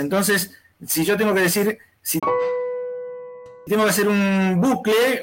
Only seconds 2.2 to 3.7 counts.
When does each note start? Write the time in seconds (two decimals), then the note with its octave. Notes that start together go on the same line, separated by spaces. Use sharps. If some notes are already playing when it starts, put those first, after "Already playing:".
2.23 C#6
2.27 B4 B5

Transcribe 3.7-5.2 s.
tengo que hacer un bucle